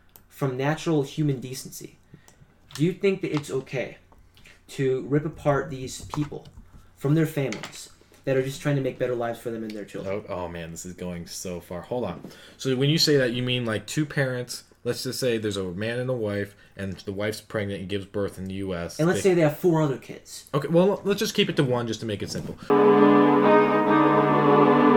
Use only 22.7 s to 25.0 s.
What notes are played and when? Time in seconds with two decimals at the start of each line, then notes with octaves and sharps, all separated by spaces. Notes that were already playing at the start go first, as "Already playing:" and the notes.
Already playing: D3 G#3 B3
22.97 D4
23.42 D#4
23.86 D3 G#3 B3 D4 D#4
24.31 F#4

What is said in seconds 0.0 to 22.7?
from natural human decency, do you think that it's okay to rip apart these people from their families, that are just trying to make better lives for them and their children. Oh, oh man, this is going so far. Hold on. So when you say that, you mean like two parents? Let's just say there's a man and a wife, and the wife's pregnant and gives birth in the U.S. And let's They- say they have four other kids. Okay, well, let's just keep it to one just to make it simple.